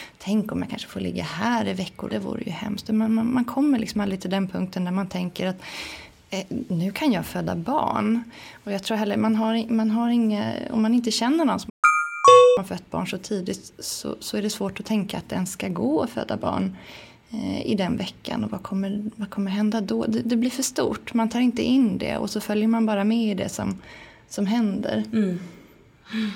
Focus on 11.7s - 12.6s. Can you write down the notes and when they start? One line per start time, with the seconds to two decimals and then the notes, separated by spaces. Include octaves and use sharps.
11.84 D#6 F6 D7
12.24 B4 C#6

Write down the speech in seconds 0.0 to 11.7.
Tänk om jag kanske får ligga här i veckor, det vore ju hemskt. Men man, man kommer liksom aldrig till den punkten där man tänker att nu kan jag föda barn. Och jag tror heller, man har, man har inga, om man inte känner någon som